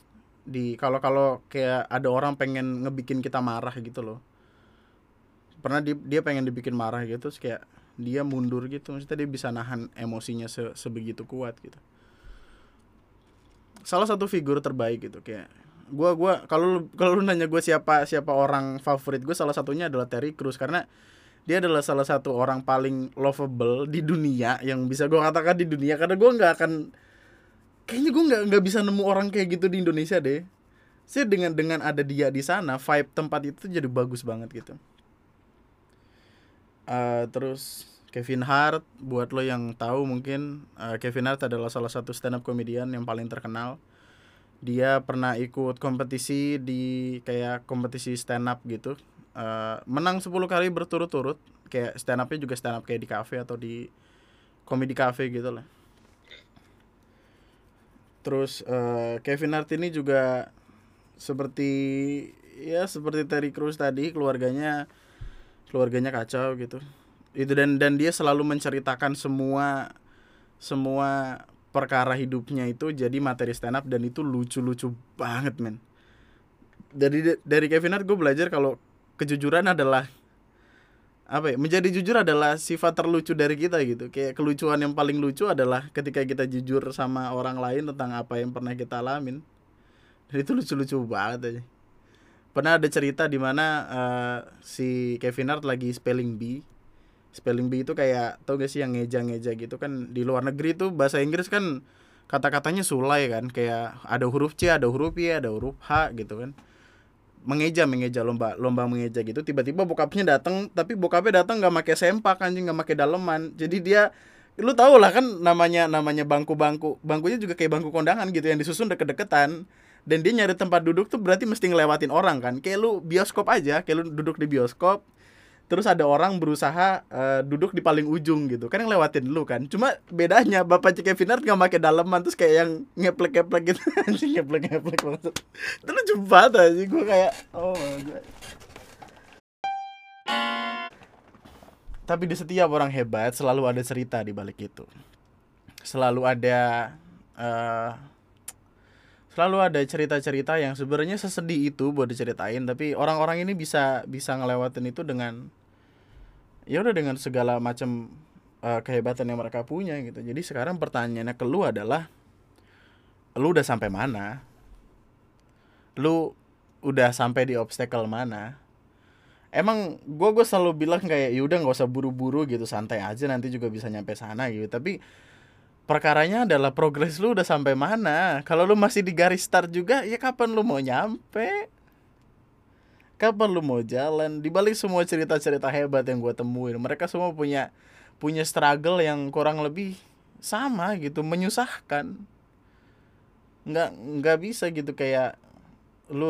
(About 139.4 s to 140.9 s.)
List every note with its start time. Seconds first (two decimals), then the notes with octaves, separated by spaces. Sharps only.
139.64 G5
140.28 A#3 B3 C#4 D4 F#4 F5 G#5 C6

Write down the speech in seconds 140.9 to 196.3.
tapi di setiap orang hebat selalu ada cerita di balik itu. Selalu ada uh, selalu ada cerita-cerita yang sebenarnya sesedih itu buat diceritain tapi orang-orang ini bisa bisa ngelewatin itu dengan ya udah dengan segala macam uh, kehebatan yang mereka punya gitu. Jadi sekarang pertanyaannya ke lu adalah lu udah sampai mana? Lu udah sampai di obstacle mana? Emang gue gue selalu bilang kayak yaudah nggak usah buru-buru gitu santai aja nanti juga bisa nyampe sana gitu. Tapi perkaranya adalah progres lu udah sampai mana? Kalau lu masih di garis start juga ya kapan lu mau nyampe? Kapan lu mau jalan? Di balik semua cerita-cerita hebat yang gue temuin mereka semua punya punya struggle yang kurang lebih sama gitu menyusahkan. Nggak nggak bisa gitu kayak lu